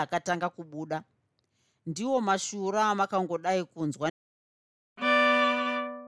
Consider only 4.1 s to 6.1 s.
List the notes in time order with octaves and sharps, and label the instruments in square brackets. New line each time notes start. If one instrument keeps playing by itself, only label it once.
[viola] B3 D5